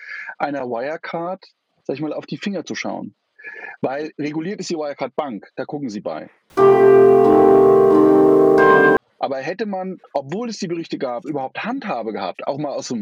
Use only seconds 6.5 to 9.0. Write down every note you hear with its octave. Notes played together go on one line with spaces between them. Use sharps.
C3 F3 A3 C4 G4
C3 D#3 A3 C4
D#3 A3 C4
D3 G3 C4 C5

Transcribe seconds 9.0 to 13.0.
Aber hätte man, obwohl es die Berichte gab, überhaupt Handhabe gehabt, auch mal aus dem